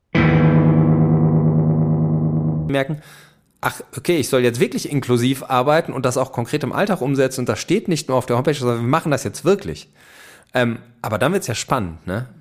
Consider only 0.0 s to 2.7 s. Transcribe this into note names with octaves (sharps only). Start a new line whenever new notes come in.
D#2 G#2 E3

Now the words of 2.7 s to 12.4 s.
merken, ach, okay, ich soll jetzt wirklich inklusiv arbeiten und das auch konkret im Alltag umsetzen und das steht nicht nur auf der Homepage, sondern wir machen das jetzt wirklich. Ähm, aber dann wird's ja spannend, ne?